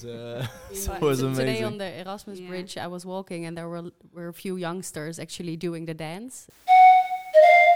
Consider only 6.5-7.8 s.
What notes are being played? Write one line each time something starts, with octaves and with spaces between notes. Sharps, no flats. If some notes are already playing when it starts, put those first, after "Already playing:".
F#5
D#5
F5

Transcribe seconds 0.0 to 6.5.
Uh, so it Yeah. was T- Today on the Erasmus Yeah. Bridge, I was walking and there were were a few youngsters actually doing the dance